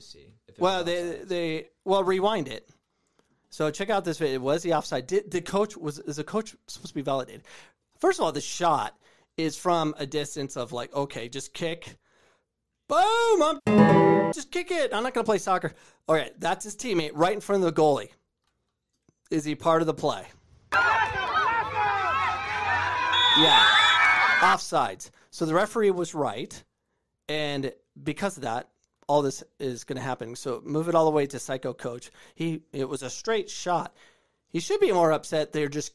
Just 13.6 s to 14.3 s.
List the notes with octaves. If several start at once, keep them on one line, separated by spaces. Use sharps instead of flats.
G#3
E3
G3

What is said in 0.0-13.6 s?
see. If it Well, was they offsides. they well rewind it. So check out this video. It was the offside. Did the coach was is the coach supposed to be validated? First of all, the shot is from a distance of like okay, just kick. Boom! I'm